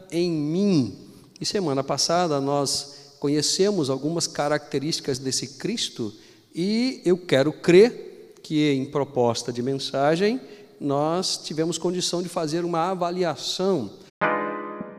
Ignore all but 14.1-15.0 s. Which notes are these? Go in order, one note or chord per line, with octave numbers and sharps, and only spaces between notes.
G#3 D4 D#4 F4 B4 D5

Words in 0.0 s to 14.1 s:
em mim. E semana passada nós conhecemos algumas características desse Cristo e eu quero crer que em proposta de mensagem nós tivemos condição de fazer uma avaliação